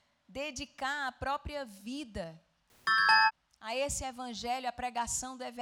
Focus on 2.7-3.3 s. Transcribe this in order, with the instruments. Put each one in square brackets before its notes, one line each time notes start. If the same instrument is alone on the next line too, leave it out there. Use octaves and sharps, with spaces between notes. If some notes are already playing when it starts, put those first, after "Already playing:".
[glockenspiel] C#6 E6 G6 A6
G#6
A5 A6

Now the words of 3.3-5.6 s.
a esse evangelho, a pregação